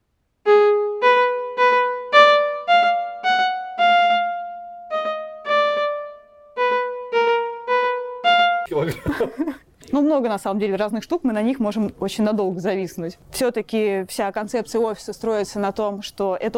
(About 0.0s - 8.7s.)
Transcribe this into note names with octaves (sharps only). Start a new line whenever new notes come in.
G#4
B4
B4
D5
F5
F#5
F5
D#5
D5
B4
A#4
B4
F5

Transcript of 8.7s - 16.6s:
килограмм. Ну, много, на самом деле, разных штук, мы на них можем очень надолго зависнуть. Все-таки вся концепция офиса строится на том, что это